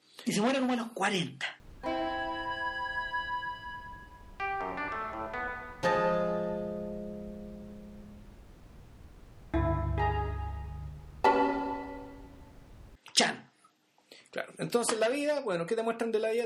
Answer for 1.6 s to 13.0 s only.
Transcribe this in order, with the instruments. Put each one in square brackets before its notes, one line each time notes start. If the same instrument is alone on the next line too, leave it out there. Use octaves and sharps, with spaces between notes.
[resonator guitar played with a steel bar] C4 E4 [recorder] B5 [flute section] G#6
[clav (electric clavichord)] G4
F#2
D4
A3
A2
B3
[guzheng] F3 G#3 D#5 A5
[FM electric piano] C#2 G2 D3 [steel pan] E4
[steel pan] G#4 A#5
[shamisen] C#4 B4 A5